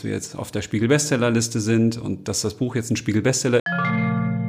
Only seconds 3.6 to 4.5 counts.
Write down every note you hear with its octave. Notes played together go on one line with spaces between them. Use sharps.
F3
C#3
A#2
A3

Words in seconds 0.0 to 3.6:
wir jetzt auf der Spiegel Bestsellerliste sind und dass das Buch jetzt ein Spiegel Bestseller